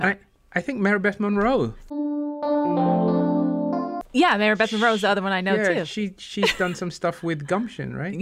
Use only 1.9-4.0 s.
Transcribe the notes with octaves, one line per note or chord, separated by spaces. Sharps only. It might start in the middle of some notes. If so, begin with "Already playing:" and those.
Already playing: D4
D4
F3
C4
A3
D4
F4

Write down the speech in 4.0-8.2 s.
Yeah, Maribeth Monroe is the other one I know yeah, too. she she's done some stuff with Gumption, right?